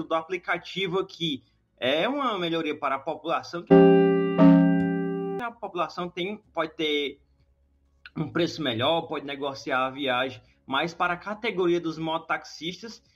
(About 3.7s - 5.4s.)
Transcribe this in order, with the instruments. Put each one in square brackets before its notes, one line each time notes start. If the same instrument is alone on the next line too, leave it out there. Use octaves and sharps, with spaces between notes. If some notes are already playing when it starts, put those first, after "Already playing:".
Already playing: [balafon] F3 G#3 C#4 [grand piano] G4
[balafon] F3 G#3 C#4